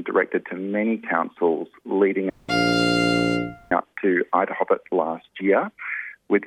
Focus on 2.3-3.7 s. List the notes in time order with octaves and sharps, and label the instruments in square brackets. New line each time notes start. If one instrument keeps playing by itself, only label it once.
[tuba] A#1 [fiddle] F5